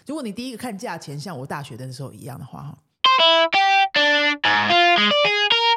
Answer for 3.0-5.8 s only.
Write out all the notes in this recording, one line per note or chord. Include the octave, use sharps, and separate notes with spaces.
C5
E4
G4
D4
G#2
F4
G#3
D5
G#4
A#4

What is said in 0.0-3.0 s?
如果你第一个看价钱像我大学的时候一样的话，哈。